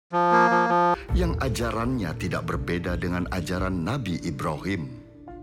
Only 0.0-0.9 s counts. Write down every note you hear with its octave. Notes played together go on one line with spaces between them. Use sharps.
F3
A#3
F3
F3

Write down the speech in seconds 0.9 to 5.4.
yang ajarannya tidak berbeda dengan ajaran Nabi Ibrahim.